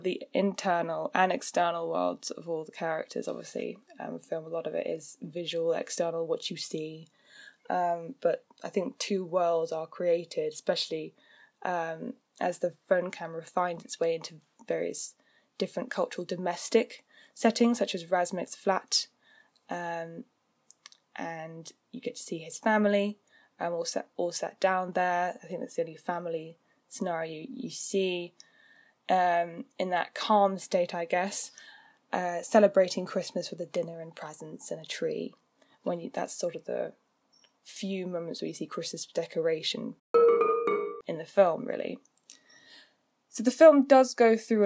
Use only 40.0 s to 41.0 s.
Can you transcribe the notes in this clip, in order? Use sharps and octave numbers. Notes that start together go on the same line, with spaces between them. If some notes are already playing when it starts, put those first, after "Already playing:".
A#4
G#4
A4
G#4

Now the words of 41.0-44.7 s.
in the film, really. So the film does go through